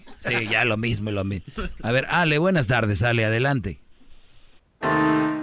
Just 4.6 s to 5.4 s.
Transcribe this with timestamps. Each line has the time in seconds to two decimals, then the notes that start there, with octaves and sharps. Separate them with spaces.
4.83 D#2 C3 D#3 A3 D#4 C6 A6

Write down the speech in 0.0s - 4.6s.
Sí, ya lo mismo, lo mismo. A ver, Ale, buenas tardes, Ale, adelante.